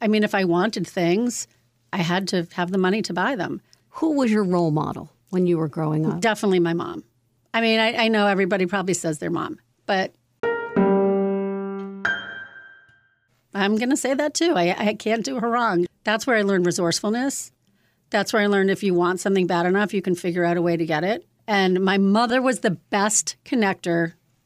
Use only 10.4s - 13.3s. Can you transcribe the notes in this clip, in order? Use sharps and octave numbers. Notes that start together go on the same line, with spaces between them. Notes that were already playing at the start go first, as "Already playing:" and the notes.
A#4
G3
G6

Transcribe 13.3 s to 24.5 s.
I'm going to say that too. I, I can't do her wrong. That's where I learned resourcefulness. That's where I learned if you want something bad enough, you can figure out a way to get it. And my mother was the best connector